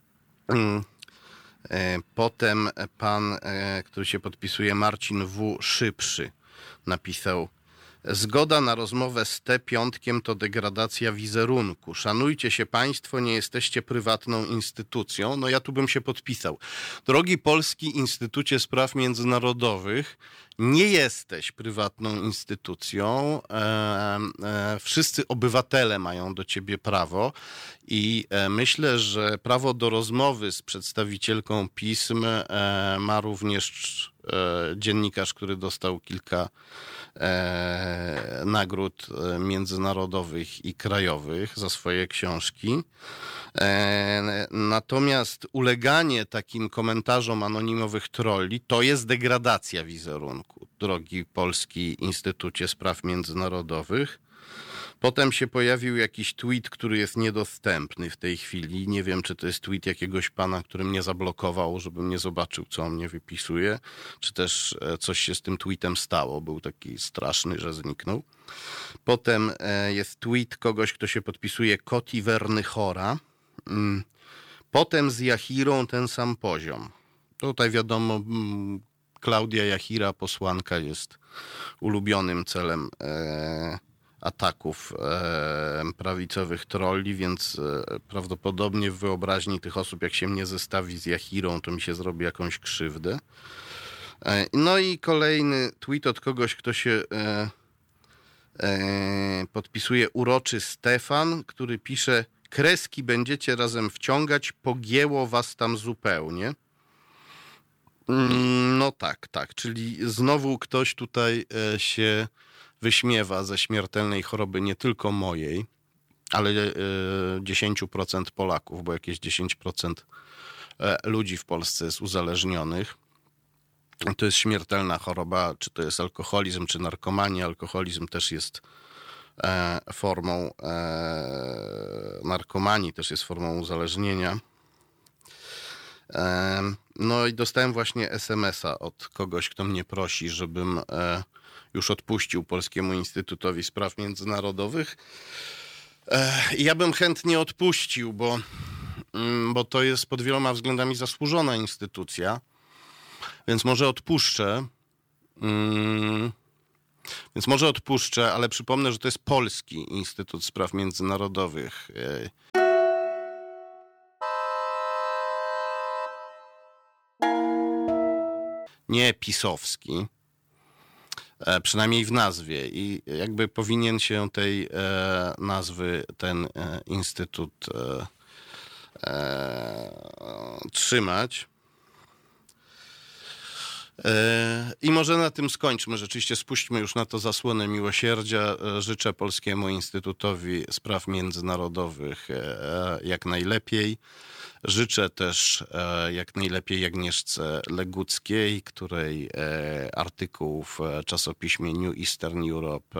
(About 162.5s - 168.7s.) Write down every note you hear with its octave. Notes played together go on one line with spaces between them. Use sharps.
F#4 E5
C5 D#5 A5 B5 E6
A#3 E4 A#4 F5 G#5
E5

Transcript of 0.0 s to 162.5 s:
Mm. Potem pan, który się podpisuje, Marcin W. Szybszy, napisał Zgoda na rozmowę z T piątkiem to degradacja wizerunku. Szanujcie się państwo, nie jesteście prywatną instytucją. No ja tu bym się podpisał. Drogi Polski Instytucie Spraw Międzynarodowych, nie jesteś prywatną instytucją. E, e, wszyscy obywatele mają do ciebie prawo i e, myślę, że prawo do rozmowy z przedstawicielką pism ma również dziennikarz, który dostał kilka nagród międzynarodowych i krajowych za swoje książki. Natomiast uleganie takim komentarzom anonimowych trolli to jest degradacja wizerunku, drogi Polski Instytucie Spraw Międzynarodowych. Potem się pojawił jakiś tweet, który jest niedostępny w tej chwili. Nie wiem, czy to jest tweet jakiegoś pana, który mnie zablokował, żebym nie zobaczył, co on mnie wypisuje, czy też e, coś się z tym tweetem stało. Był taki straszny, że zniknął. Potem e, jest tweet kogoś, kto się podpisuje Koti Wernychora. Mm. Potem z Jahirą ten sam poziom. Tutaj wiadomo, mm, Klaudia Jahira, posłanka, jest ulubionym celem e, ataków e, prawicowych trolli, więc e, prawdopodobnie w wyobraźni tych osób, jak się mnie zestawi z Jahirą, to mi się zrobi jakąś krzywdę. E, no i kolejny tweet od kogoś, kto się e, e, podpisuje uroczy Stefan, który pisze kreski będziecie razem wciągać, pogięło was tam zupełnie. Mm, No tak, tak, czyli znowu ktoś tutaj e, się wyśmiewa ze śmiertelnej choroby nie tylko mojej, ale e, 10% Polaków, bo jakieś 10% e, ludzi w Polsce jest uzależnionych. To jest śmiertelna choroba, czy to jest alkoholizm, czy narkomania. Alkoholizm też jest e, formą e, narkomanii, też jest formą uzależnienia. No i dostałem właśnie SMS-a od kogoś, kto mnie prosi, żebym e, już odpuścił Polskiemu Instytutowi Spraw Międzynarodowych. E, Ja bym chętnie odpuścił, bo, mm, bo to jest pod wieloma względami zasłużona instytucja, więc może odpuszczę. Mm, Więc może odpuszczę, ale przypomnę, że to jest Polski Instytut Spraw Międzynarodowych, e,